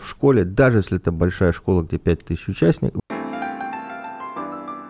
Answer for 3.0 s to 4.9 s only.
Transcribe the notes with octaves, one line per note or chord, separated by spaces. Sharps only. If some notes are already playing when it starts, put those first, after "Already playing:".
G2 E3 A3 C4
F5
G5
G5
A5
F5
A5
C6
G2 E3 B3 D4 D6
E6
D6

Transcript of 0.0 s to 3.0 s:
в школе, даже если это большая школа, где 5000 участников,